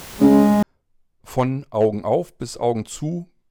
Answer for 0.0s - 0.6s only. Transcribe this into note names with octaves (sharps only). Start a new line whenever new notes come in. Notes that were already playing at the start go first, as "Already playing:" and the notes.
C#3 G#3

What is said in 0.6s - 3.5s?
von Augen auf bis Augen zu,